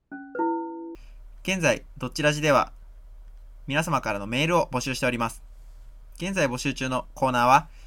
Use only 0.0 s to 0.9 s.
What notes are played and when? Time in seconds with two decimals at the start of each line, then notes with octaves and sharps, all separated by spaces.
0.12 C#4
0.35 E4 B4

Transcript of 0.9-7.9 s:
現在、どっちラジでは、皆様からのメールを募集しております。現在募集中のコーナーは、